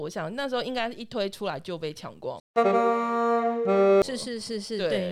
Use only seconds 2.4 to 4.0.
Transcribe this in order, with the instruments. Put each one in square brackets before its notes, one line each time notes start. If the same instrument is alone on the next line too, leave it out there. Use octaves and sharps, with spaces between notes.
[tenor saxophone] A#3
G3
A#3
G3